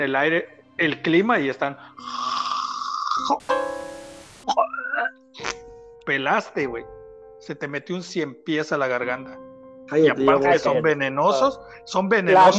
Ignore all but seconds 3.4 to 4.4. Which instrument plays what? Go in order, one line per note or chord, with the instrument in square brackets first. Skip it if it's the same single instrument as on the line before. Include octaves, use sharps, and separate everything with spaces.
[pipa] E3 D4 C5 C#5